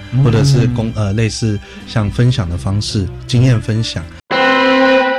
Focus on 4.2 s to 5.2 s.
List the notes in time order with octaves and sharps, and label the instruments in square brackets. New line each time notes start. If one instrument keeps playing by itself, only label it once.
[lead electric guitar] C4 [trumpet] B4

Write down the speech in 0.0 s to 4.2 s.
或者是公呃类似像分享的方式，经验分享，